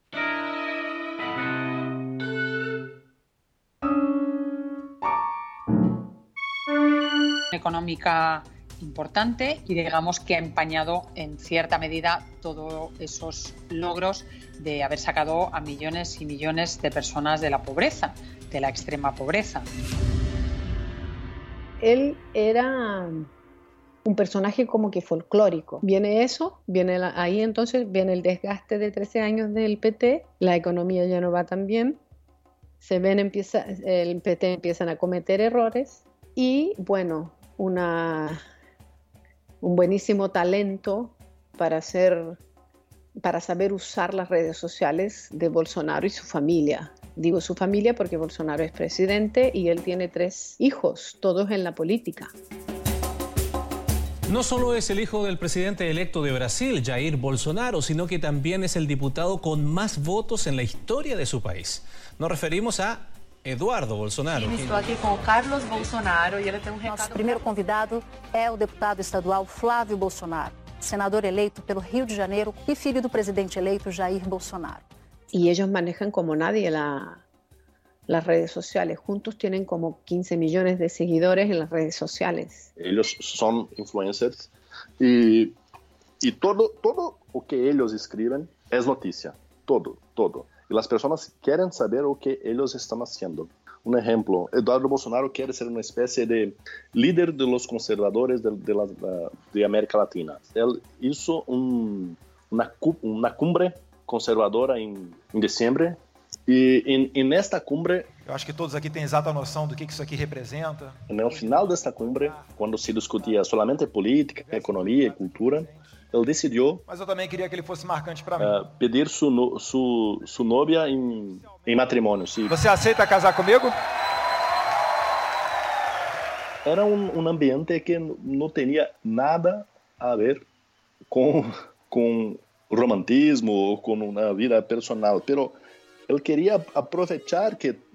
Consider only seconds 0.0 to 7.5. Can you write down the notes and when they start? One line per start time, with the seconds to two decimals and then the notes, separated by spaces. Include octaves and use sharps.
0.14 D4 E4 A#4 D#5
1.19 A4 D#5 F#5 B5
1.36 C3 D#5 F#5 A5
2.21 A4 F#6
3.82 C#4 D4 D#6 E6
5.02 A5 A#5 C#6 D6
5.67 D2 B2 D#3 F3 F#3
6.36 C#6
6.67 D4
7.00 F#6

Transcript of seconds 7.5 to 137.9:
económica importante y digamos que ha empañado en cierta medida todos esos logros de haber sacado a millones y millones de personas de la pobreza, de la extrema pobreza. Él era un personaje como que folclórico. Viene eso, viene ahí entonces viene el desgaste de 13 años del PT, la economía ya no va tan bien, se ven, empieza, el PT empiezan a cometer errores y bueno, una, un buenísimo talento para hacer para saber usar las redes sociales de Bolsonaro y su familia. Digo su familia porque Bolsonaro es presidente y él tiene tres hijos, todos en la política. No solo es el hijo del presidente electo de Brasil, Jair Bolsonaro, sino que también es el diputado con más votos en la historia de su país. Nos referimos a Eduardo Bolsonaro. Estou aqui com o Carlos Bolsonaro e ele tem um recado. Nosso primeiro convidado é o deputado estadual Flávio Bolsonaro, senador eleito pelo Rio de Janeiro e filho do presidente eleito Jair Bolsonaro. Y ellos manejan como nadie la, las redes sociales. Juntos tienen como 15 millones de seguidores en las redes sociales. Ellos son influencers y, y todo, todo lo que ellos escriben es noticia. Todo, todo. Y las personas quieren saber lo que ellos están haciendo. Un ejemplo, Eduardo Bolsonaro quiere ser una especie de líder de los conservadores de, de, la, de América Latina. Él hizo un, una, una, cumbre conservadora en, en diciembre e, e, e, nesta cumbre. Eu acho que todos aqui têm exata noção do que isso aqui representa. No final desta cumbre, quando se discutia solamente política, economia e cultura, ele decidiu. Mas eu também queria que ele fosse marcante para mim. Uh, pedir sua su, su novia em, em matrimônio. Sim. Você aceita casar comigo? Era um, um ambiente que não tinha nada a ver com, com romantismo ou com uma vida personal. Pero ele queria aproveitar que